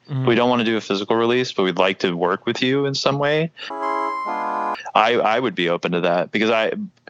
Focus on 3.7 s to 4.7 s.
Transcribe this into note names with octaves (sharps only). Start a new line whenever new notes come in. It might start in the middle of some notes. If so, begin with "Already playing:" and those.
Already playing: C#4 E4 G#4
C6
G#3 B3 D4 F4 G#4